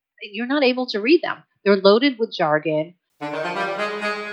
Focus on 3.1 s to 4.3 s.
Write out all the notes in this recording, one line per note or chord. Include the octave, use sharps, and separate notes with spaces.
D3
D#3
F3
G3
G#3
G#3